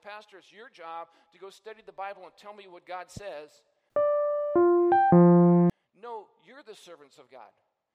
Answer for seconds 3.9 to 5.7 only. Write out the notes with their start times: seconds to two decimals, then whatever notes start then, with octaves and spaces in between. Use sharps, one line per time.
3.96 D5
4.55 F4
4.92 G5
5.12 F3